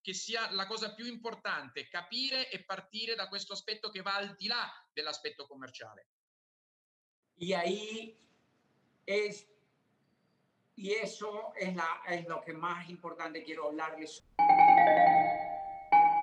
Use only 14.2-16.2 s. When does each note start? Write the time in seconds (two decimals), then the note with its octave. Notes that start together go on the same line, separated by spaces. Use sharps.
14.39 G#5
14.49 G5
14.59 G#5
14.68 G5
14.78 F5
14.87 D#5
14.97 F5
15.06 G5
15.92 G#5